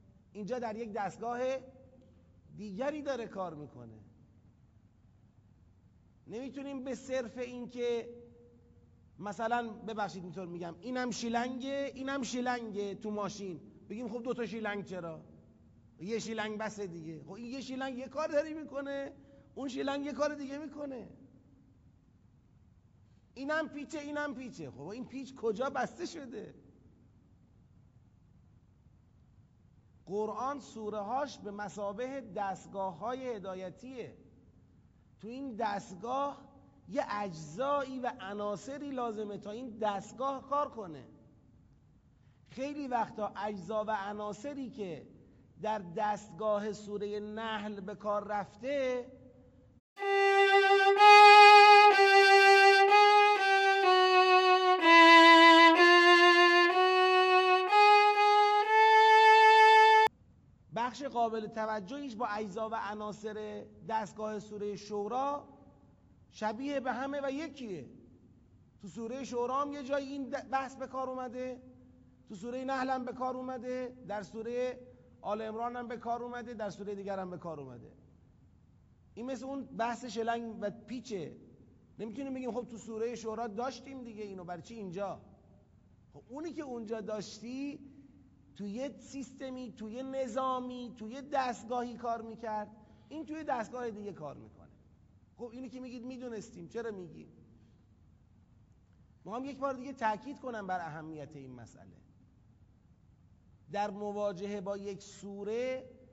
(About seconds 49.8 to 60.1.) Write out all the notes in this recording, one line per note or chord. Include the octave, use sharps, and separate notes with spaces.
G4
G#4
G4
G#4
G4
F#4
E4
F4
F#4
G#4
G#4
A4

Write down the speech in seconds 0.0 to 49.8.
اینجا در یک دستگاه دیگری داره کار می‌کنه. نمی‌تونیم به صرف اینکه مثلا ببخشید اینطور میگم اینم شیلنگه اینم شیلنگه تو ماشین. بگیم خب دو تا شیلنگ چرا؟ یه شیلنگ بسه دیگه. خب این یه شیلنگ یه کار داری می‌کنه. اون شیلنگ یه کار دیگه می‌کنه. اینم پیچه اینم پیچه. خب این پیچ کجا بسته شده؟ قرآن سوره هاش به مسابه دستگاه های هدایتیه. تو این دستگاه یه اجزایی و عناصری لازمه تا این دستگاه کار کنه. خیلی وقتا اجزا و عناصری که در دستگاه سوره نحل به کار رفته